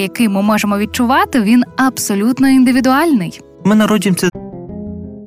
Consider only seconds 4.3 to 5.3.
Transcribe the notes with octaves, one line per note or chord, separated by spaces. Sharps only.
C3 G3
C3 F3
F2 G#3
F2
C3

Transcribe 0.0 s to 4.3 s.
який ми можемо відчувати, він абсолютно індивідуальний. Ми народжуємося